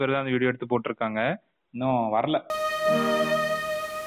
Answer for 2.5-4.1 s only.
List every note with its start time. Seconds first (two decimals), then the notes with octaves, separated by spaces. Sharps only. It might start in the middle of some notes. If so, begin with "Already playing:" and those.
Already playing: D#5
2.87 D#3 G3 A#3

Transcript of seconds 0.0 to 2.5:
பேர் தான் அந்த வீடியோ எடுத்து போட்டிருக்காங்க. இன்னும் வரல.